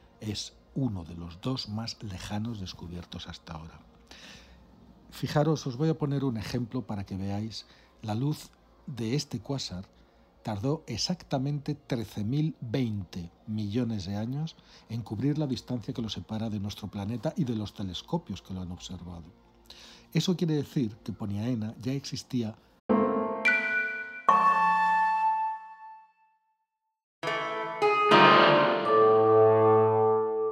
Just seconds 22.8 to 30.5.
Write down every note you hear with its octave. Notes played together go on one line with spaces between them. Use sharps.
A3 A#3 C4
F#6 B6 D7
A5 C#6
E3 A3
G#4
D3 D#3 F3 G3 A3 F4
A2 A4 D6